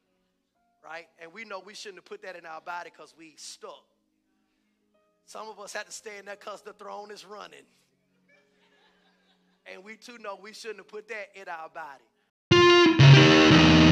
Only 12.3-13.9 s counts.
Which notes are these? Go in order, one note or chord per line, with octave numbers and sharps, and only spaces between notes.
F4
C#3 E5
D#4 G4
E2 D#4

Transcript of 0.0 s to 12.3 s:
right? And we know we shouldn't have put that in our body because we stuck. Some of us had to stay in there because the throne is running. And we too know we shouldn't have put that in our body.